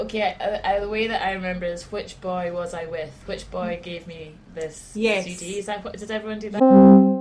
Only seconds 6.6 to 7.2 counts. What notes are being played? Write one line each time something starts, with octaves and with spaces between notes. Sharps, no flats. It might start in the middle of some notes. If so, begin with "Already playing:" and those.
Already playing: C4
G3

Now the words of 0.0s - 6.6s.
Okay, uh, uh, the way that I remember is which boy was I with? Which boy gave me this Yes. CD? Is that what? Did everyone do that?